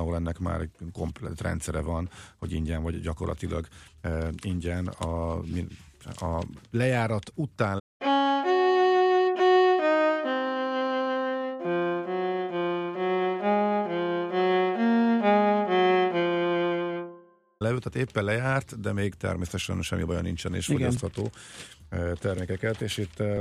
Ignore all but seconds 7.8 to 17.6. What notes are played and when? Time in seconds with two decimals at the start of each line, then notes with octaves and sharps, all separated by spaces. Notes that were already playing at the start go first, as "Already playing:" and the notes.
8.02 C#4
8.46 F#4
9.37 F#4
9.82 D#4
10.26 C4
11.62 F3
12.07 F#3
12.52 F3
12.97 F#3
13.43 G#3
13.88 F3
14.33 F#3
14.78 A#3
15.23 G#3
15.68 F#3
16.13 F3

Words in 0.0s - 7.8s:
ahol ennek már komplet rendszere van, hogy ingyen, vagy gyakorlatilag ingyen a, a lejárat után